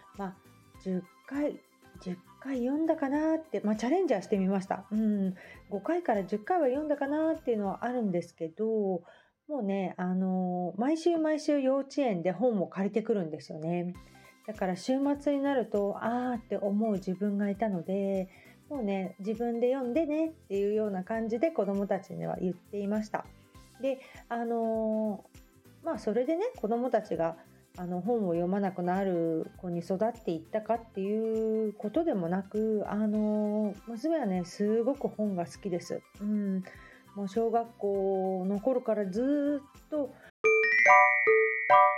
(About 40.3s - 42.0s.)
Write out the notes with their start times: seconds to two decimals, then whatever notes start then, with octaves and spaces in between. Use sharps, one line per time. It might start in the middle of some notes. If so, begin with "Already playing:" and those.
40.44 A4 D7
40.63 A#6
40.72 B6
40.79 C7
40.85 D5 F#5 B5 D6 C#7
41.27 A4
41.70 D5 F#5 B5 D6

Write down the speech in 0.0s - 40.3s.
まあ 10回 10回読んだかなって、まあ、チャレンジャーしてみました、うん、5回から10回は読んだかなっていうのはあるんですけど もうねあの毎週毎週幼稚園で本を借りてくるんですよね。だから週末になるとあーって思う自分がいたのでもうね自分で読んでねっていうような感じで子どもたちには言っていました。であのまあそれでね子どもたちがあの本を読まなくなる子に育っていったかっていうことでもなくあの娘はねすごく本が好きです。うんもう小学校の頃からずっと